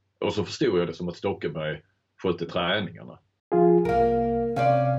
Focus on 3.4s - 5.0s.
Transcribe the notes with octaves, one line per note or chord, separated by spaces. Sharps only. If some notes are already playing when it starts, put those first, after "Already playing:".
F3 F4 G#4
C2 A#3 A#4 F5
C3 C#4 C5 D5 F5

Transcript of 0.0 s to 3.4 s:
Och så förstod jag det som att Stockenberg skötte träningarna.